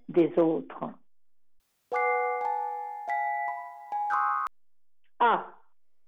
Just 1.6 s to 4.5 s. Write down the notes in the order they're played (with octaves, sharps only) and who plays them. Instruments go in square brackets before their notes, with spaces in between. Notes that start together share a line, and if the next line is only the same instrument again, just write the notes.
[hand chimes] B4 F#5 G#5 D6 F#6 C7
G#5 A5
F5 G#5 B6
B5
G#5
C6 C#6 D#6 E6 F#6 G6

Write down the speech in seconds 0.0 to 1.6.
des autres.